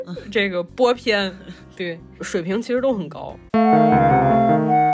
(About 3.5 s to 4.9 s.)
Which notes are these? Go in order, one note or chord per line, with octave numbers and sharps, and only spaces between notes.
A3 F5
F#5
D#3 F5
C#2 F#5
F5
C3 F#5
F5
A3
D#3
F#5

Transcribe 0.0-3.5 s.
这个播片，对水平其实都很高。